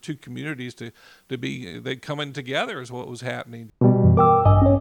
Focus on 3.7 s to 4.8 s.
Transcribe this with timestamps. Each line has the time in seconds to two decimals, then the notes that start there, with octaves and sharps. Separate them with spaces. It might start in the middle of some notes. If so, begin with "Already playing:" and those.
3.81 B2 G3
4.03 F#2 E3
4.17 A#4 G5 D6 E6
4.45 A1 G2 D#5 G#5
4.62 C#4 C#5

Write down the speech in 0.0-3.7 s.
two communities to to be they coming together is what was happening.